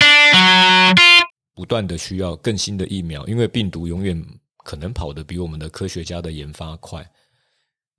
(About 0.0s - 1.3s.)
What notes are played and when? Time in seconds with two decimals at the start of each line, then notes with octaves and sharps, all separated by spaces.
0.02 D4
0.34 F#3
0.98 F4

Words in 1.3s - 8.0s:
不断的需要更新的疫苗，因为病毒永远可能跑得比我们的科学家的研发快。